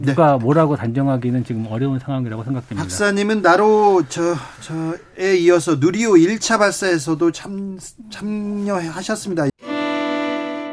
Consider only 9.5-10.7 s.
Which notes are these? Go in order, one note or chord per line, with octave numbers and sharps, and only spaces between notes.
B3 D4 E4